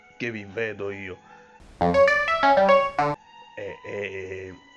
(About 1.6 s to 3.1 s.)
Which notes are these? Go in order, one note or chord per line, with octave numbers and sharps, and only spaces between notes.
F2
C#5
D5
E5
C#4
G3
C#5
D3